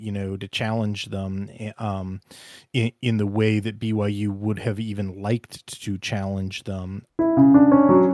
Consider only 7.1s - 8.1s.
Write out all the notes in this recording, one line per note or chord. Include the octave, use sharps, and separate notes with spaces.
E4
C#3
D4
C#4
F#3